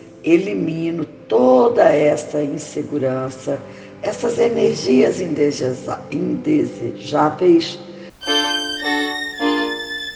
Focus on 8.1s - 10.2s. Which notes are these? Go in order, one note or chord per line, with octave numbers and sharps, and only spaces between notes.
D4 F4 A4 G6
D4 F#4 A4 A#6
A#3 D4 F4 G#4 A6